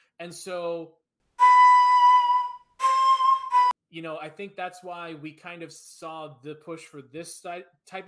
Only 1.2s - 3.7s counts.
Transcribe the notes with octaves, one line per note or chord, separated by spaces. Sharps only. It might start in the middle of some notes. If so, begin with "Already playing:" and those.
B5
C6
B5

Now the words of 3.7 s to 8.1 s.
you know, I think that's why we kind of saw the push for this type